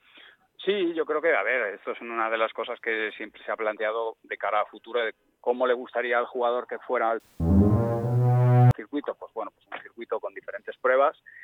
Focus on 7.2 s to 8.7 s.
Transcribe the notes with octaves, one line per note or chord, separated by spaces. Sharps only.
E2
G2
G#2
A#2
B2